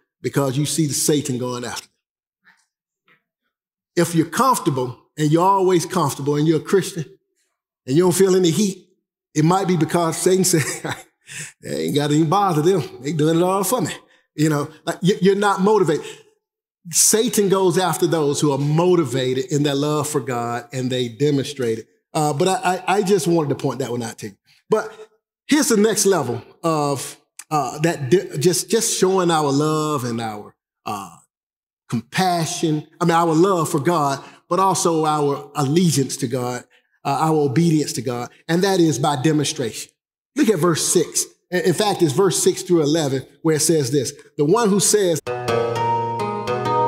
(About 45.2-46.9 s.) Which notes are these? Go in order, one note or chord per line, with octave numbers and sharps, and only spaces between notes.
B2
A#2
A#4
G#3
B2
D#4